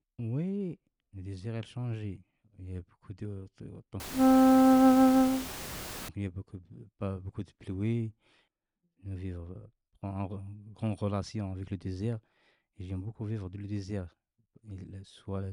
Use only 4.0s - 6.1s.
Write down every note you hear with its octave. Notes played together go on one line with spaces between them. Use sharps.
C4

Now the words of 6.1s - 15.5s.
qu'il n'y a beaucoup, pas beaucoup de pluie, nous vivons en grande relation avec le désert. Et j'aime beaucoup vivre dans le désert, soit